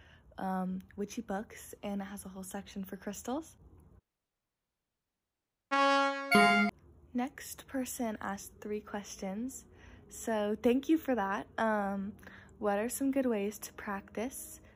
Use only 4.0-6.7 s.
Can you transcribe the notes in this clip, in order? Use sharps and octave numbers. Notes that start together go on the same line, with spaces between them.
C#4
G#3 F5 C#7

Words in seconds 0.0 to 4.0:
um, witchy books, and it has a whole section for crystals.